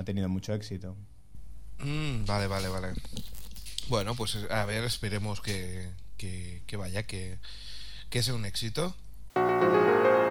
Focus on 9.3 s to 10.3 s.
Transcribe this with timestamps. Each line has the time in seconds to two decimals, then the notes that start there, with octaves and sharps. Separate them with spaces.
9.36 A#1 F#4
9.49 F#4
9.61 G#2 F3 F#4
9.74 G#4
9.87 A#1 A#4
10.05 C5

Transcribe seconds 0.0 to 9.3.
tenido mucho éxito. Mm, vale vale vale bueno pues a ver esperemos que, que, que vaya que, que sea un éxito